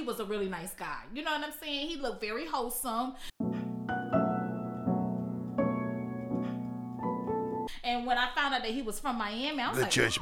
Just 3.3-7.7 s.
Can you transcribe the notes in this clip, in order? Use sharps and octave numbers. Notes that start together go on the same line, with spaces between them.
B2 F#3 A3
F#5 F#6
B2 F#3 A3 E5 E6
B2 F#3 A3
B2 F#3 A3 C#5 C#6
B2 F#3 A3
A5
B2 F#3 A3 B4 B5
A4 A5
A4 A5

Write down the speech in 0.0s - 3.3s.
was a really nice guy. You know what I'm saying? He looked very wholesome.